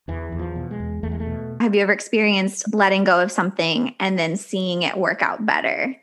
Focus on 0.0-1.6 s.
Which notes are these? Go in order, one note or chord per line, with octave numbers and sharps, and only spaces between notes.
E2 E3
E2
F3
B2
G#3
E2
E2 A3
G#3
A3
B2